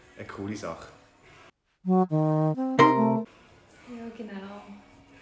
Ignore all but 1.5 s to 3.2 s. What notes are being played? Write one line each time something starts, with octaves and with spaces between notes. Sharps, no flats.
F#3
D#3
C4
C3 D#4 A#4 C6
A3